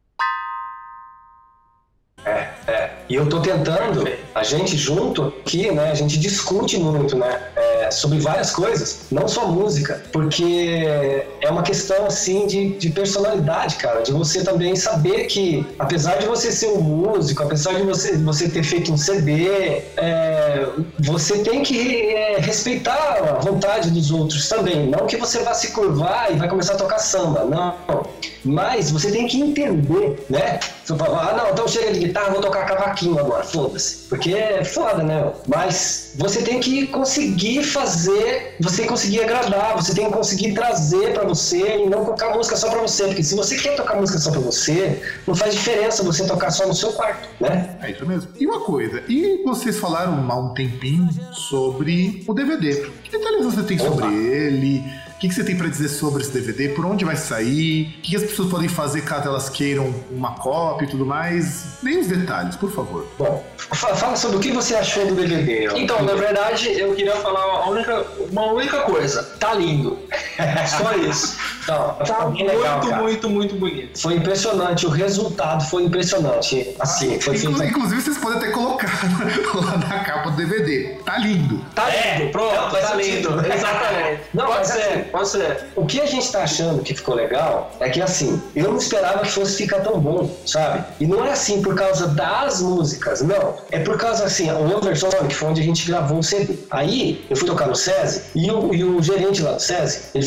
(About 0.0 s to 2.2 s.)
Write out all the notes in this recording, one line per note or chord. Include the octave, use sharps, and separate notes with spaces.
A#5 C6 D#6 G6 A6 B6